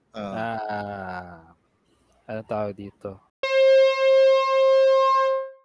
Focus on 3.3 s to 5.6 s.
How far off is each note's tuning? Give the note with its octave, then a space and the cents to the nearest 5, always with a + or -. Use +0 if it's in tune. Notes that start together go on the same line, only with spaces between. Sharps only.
C5 +30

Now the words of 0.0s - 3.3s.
Ah, Ah, ano tawag dito?